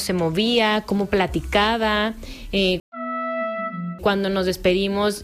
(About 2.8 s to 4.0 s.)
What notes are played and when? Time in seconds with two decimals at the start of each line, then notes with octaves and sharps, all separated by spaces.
2.94 B3 E5
3.41 A3
3.57 G3
3.72 F3